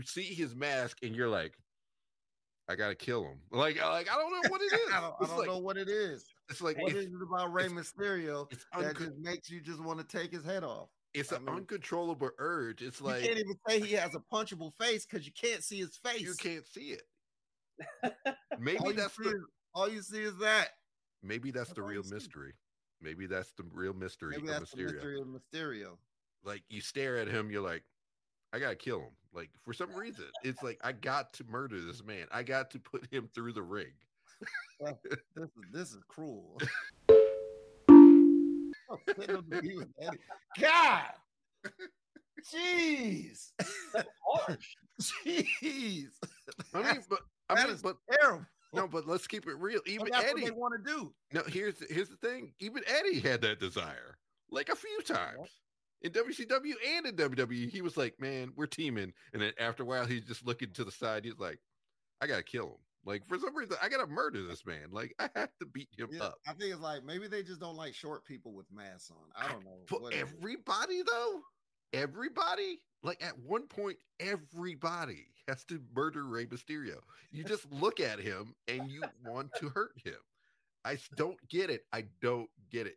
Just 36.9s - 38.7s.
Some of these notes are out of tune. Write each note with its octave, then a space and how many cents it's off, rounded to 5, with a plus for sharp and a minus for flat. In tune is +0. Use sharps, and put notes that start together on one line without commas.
A4 +0 C#5 -45
D4 -30 F4 -40